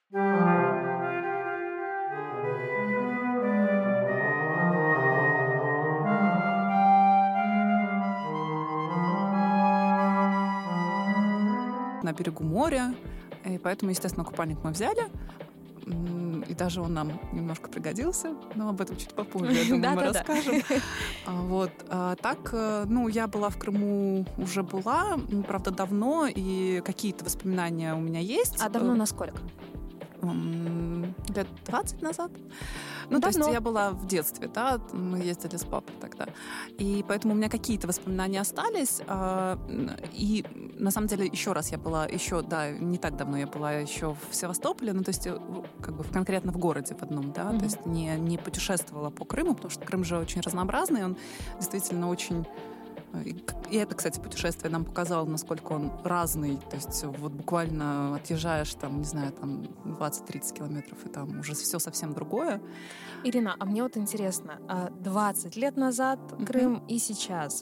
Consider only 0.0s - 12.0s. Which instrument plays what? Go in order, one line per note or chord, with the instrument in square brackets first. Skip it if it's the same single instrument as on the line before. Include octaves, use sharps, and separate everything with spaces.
[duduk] G3 [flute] G4
[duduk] F3
[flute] F4
[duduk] C3
[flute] G4
F4
G4
F4
G4
[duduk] D3 [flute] G#4
[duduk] B2
[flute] B4
[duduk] C3
G#3
G#3
B3
B3
[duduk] G#3 [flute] D5
[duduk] G3
B2
[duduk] C3 [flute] D#5
[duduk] D3
D#3
F3
D#3
C3
D3
C3
D3
D#3
[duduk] G#3 [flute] F5
[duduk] G3
F3
G3
[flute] G5
[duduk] G#3 [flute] F5
[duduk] G#3
[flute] F5
[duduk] G3
[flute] B5
[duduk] D#3
[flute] C6
[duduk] D#3
[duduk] D#3 [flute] B5
[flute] C6
[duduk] F3 [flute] B5
[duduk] G3
[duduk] G3 [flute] G#5
[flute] B5
B5
[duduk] F3
G3
G#3
G#3
B3
C4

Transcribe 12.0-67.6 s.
на берегу моря, и поэтому, естественно, купальник мы взяли, и даже он нам немножко пригодился, но об этом чуть попозже, я думаю, мы расскажем. А, Вот. А так, э, ну, я была в Крыму, уже была, правда, давно, и какие-то воспоминания у меня есть. А давно Э, насколько? Лет 20 назад. Ну, то есть Давно. я была в детстве, да, мы ездили с папой тогда. И поэтому у меня какие-то воспоминания остались. а, И на самом деле, еще раз я была, еще, да, не так давно я была еще в Севастополе, ну, то есть э, как бы конкретно в городе в одном, да, Мгм. то есть не, не путешествовала по Крыму, потому что Крым же очень разнообразный, он действительно очень и это, кстати, путешествие нам показало, насколько он разный. То есть вот буквально отъезжаешь там, не знаю, там 20-30 километров, и там уже все совсем другое. Ирина, а мне вот интересно, а 20 лет назад Крым и сейчас,